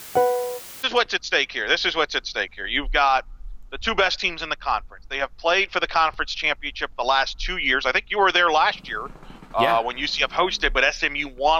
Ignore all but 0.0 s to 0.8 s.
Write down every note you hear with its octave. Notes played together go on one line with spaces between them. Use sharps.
B4 F#5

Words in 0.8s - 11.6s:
is what's at stake here. This is what's at stake here. You've got the two best teams in the conference. They have played for the conference championship the last two years. I think you were there last year Yeah. uh, when UCF hosted, but SMU won